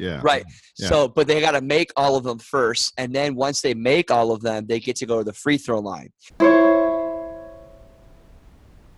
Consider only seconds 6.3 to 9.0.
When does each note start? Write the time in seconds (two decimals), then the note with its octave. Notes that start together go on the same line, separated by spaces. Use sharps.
6.40 E4 C5 C#5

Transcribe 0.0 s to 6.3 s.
Yeah. Right. Yeah. So, but they got to make all of them first, and then once they make all of them, they get to go to the free throw line,